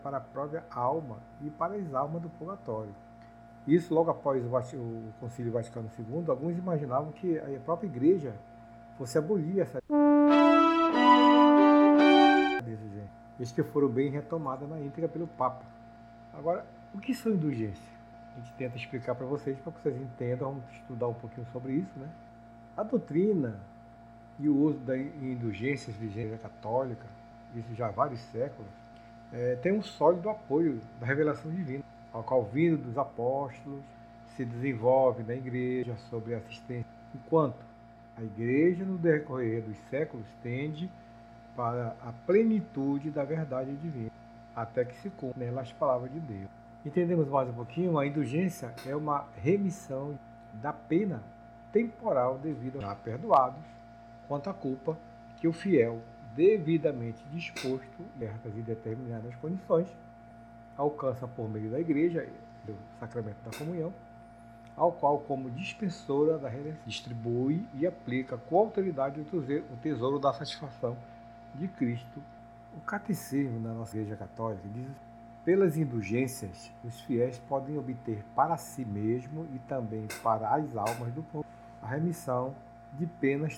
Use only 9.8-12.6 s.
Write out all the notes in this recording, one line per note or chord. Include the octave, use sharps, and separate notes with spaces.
D4
E4 E5
B3 D4 B5
G4
F#4 G5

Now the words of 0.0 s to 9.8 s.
para a própria alma e para as almas do purgatório. Isso logo após o Concílio Vaticano II, alguns imaginavam que a própria Igreja fosse abolir essa